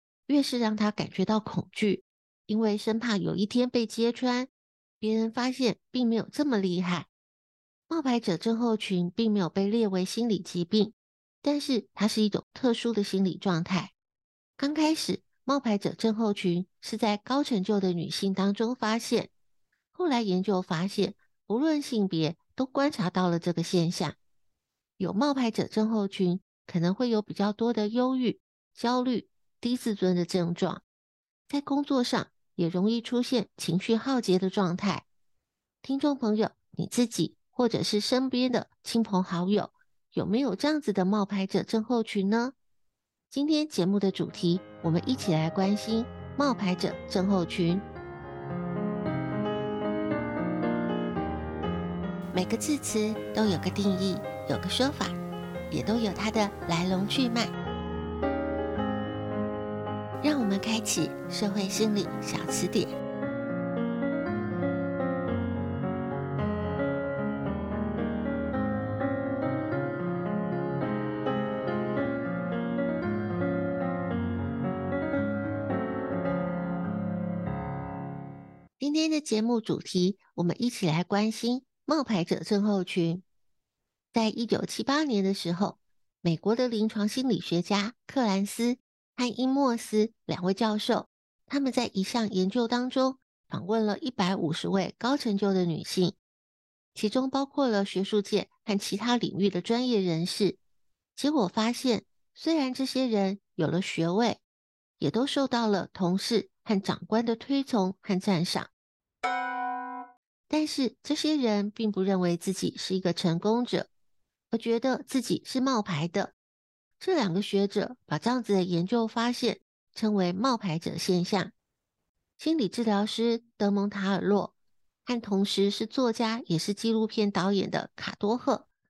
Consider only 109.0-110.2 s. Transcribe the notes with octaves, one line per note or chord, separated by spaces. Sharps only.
C4 B4 F#5